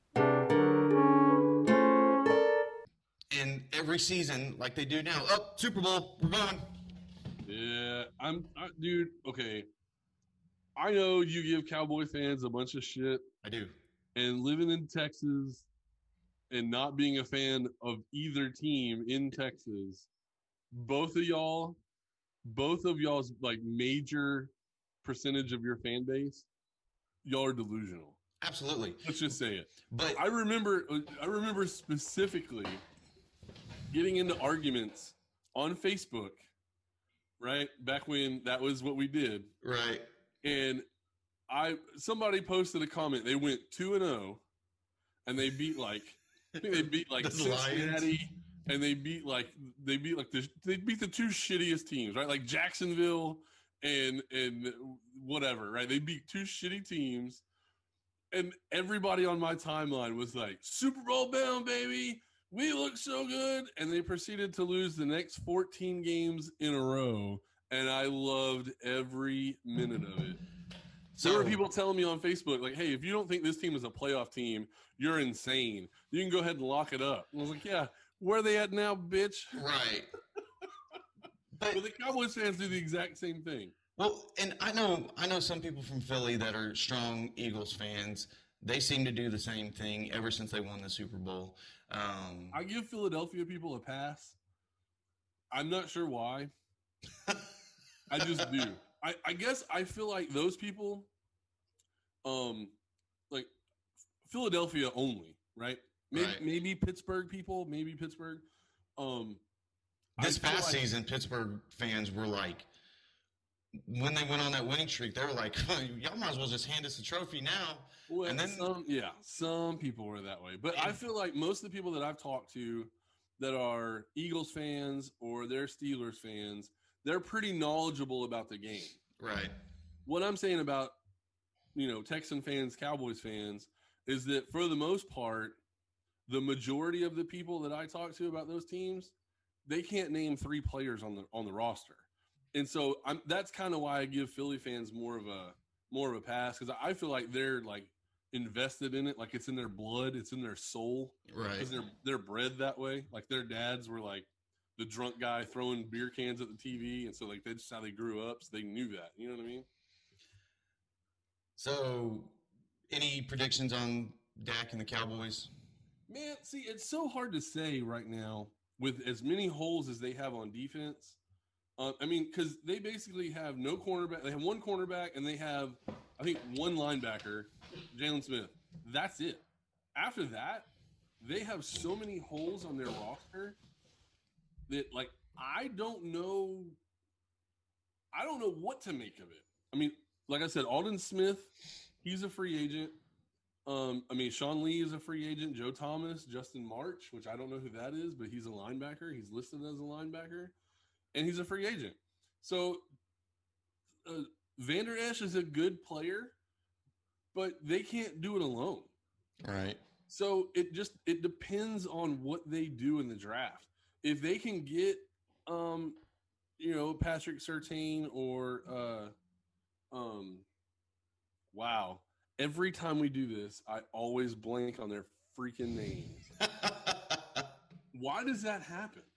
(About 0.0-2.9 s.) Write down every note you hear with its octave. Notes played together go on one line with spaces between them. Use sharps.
C3 D4 G#4 B4 F#5
D3 F#3 A#4
C#4 G#4
B4
A3 C#4 F4 C5
A4 A#4 D5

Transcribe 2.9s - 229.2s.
And every season, like they do now, oh, Super Bowl, we're going. Yeah, I'm, I, dude. Okay, I know you give Cowboy fans a bunch of shit, I do. and living in Texas and not being a fan of either team in Texas, both of y'all, both of y'all's like major percentage of your fan base, y'all are delusional. Absolutely. Let's just say it. But I remember I remember specifically getting into arguments on Facebook, right? Back when that was what we did. right. And I somebody posted a comment. They went 2 and 0 and they beat like I think they beat like The Cincinnati and they beat like they beat like the they beat the two shittiest teams, right? Like Jacksonville and and whatever, right? They beat two shitty teams and everybody on my timeline was like, Super Bowl bound, baby. We look so good. And they proceeded to lose the next 14 games in a row. And I loved every minute of it. So there were people telling me on Facebook, like, hey, if you don't think this team is a playoff team, you're insane. You can go ahead and lock it up. And I was like, yeah, where are they at now, bitch? right. But the Cowboys fans do the exact same thing. Well, and I know I know some people from Philly that are strong Eagles fans. They seem to do the same thing ever since they won the Super Bowl. Um, I give Philadelphia people a pass. I'm not sure why. I just do. I, I guess I feel like those people, um, like Philadelphia only, right? Maybe, Right. maybe Pittsburgh people, maybe Pittsburgh. Um, this past like- season, Pittsburgh fans were like, when they went on that winning streak, they were like, "Y'all might as well just hand us the trophy now." Well, And then- some, yeah, some people were that way, but I feel like most of the people that I've talked to that are Eagles fans or they're Steelers fans, they're pretty knowledgeable about the game. Right. What I'm saying about you know Texan fans, Cowboys fans, is that for the most part, the majority of the people that I talk to about those teams, they can't name three players on the on the roster, and so I'm that's kind of why I give Philly fans more of a more of a pass because I feel like they're like invested in it, like it's in their blood, it's in their soul, Right. because they're they're bred that way. Like their dads were like the drunk guy throwing beer cans at the TV, and so like that's how they grew up. So they knew that. You know what I mean? So, any predictions on Dak and the Cowboys? Man, see, it's so hard to say right now with as many holes as they have on defense. Uh, I mean, because they basically have no cornerback. They have one cornerback, and they have, I think, one linebacker, Jaylon Smith. That's it. After that, they have so many holes on their roster that, like, I don't know. I don't know what to make of it. I mean, like I said, Aldon Smith, he's a free agent. Um, I mean, Sean Lee is a free agent. Joe Thomas, Justin March, which I don't know who that is, but he's a linebacker. He's listed as a linebacker, and he's a free agent. So, uh, Vander Esch is a good player, but they can't do it alone. Right. So it just it depends on what they do in the draft. If they can get, um, you know, Patrick Surtain or, uh, um, wow. Every time we do this, I always blank on their freaking names. Why does that happen?